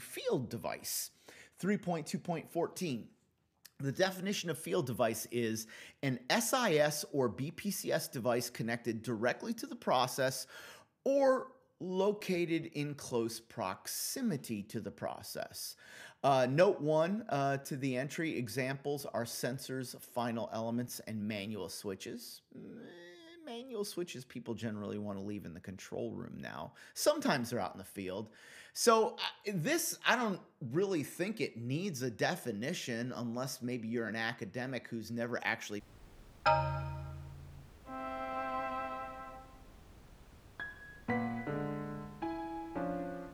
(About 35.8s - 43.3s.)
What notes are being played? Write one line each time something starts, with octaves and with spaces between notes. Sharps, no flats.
E2 C#3 D#5 A#5 D#6
C4 E5
G#6
A#2 B4 F#5 B6
D3 G#3
E4 G#5
F3 C#4 D4